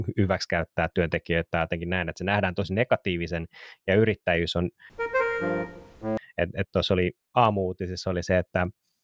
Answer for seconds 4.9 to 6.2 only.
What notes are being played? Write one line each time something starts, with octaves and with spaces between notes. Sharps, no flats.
A#4
C5
A#4
G2 F3
A2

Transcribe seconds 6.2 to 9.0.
että et tuossa oli aamuutisissa oli se, että